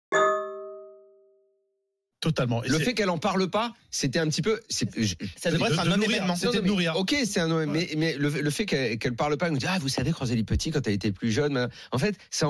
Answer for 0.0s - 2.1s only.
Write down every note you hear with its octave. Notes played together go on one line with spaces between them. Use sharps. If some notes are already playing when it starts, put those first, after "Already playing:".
G4 D#5 D#6 E6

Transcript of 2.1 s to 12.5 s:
Totalement. Et Le fait qu'elle en parle pas, c'était un petit peu. Ça devrait de- être un de nourrir, c'était de mais- nourrir. Ok, c'est un mais mais le, le fait qu'elle qu'elle parle pas, elle nous dit ah vous savez quand elle est petit, quand elle était plus jeune, en fait ça